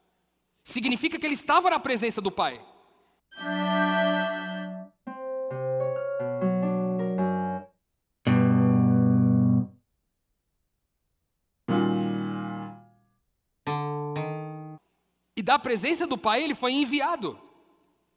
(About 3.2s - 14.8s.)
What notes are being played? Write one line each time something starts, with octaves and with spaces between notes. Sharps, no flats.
F#3 D4 E5 G6
C4
C3
C#5
F6
B2
F#3
D4
A#4
F#2
G2 B2
A#2 D#3 G3 C#4 F4 F#4
D3
D#3